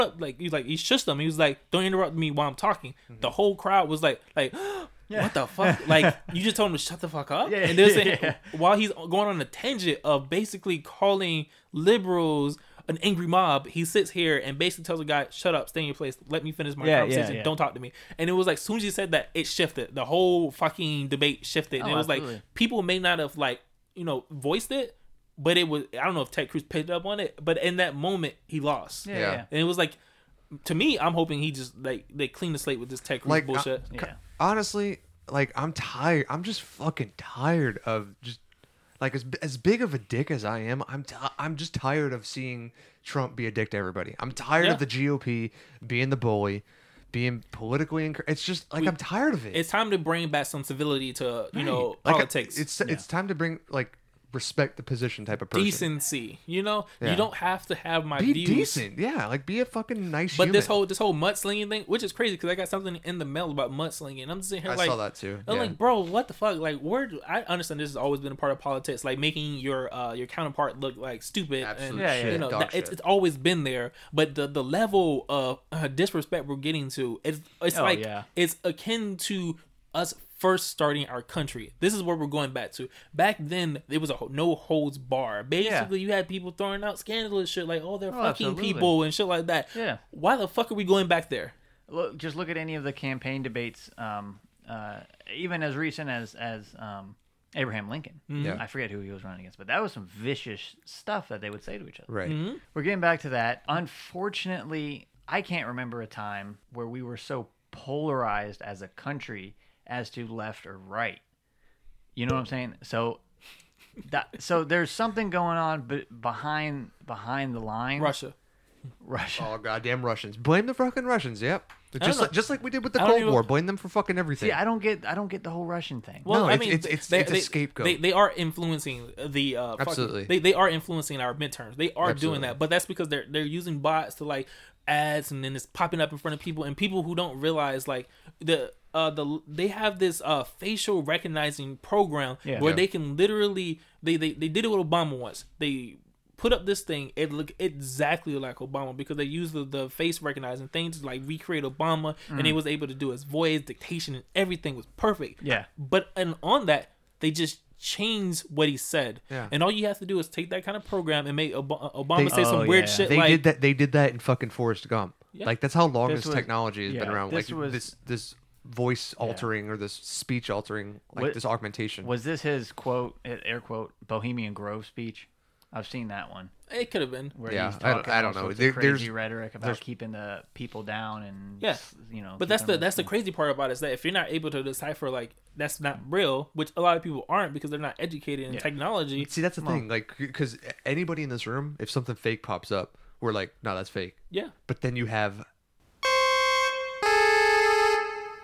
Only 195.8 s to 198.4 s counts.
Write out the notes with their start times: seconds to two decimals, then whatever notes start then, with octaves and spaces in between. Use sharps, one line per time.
196.03 C5 C#6
197.02 G#4 A4